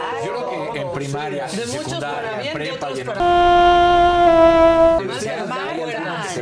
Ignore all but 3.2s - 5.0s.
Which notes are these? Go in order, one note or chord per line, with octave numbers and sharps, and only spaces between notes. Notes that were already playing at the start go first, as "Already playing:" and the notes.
Already playing: F4
E4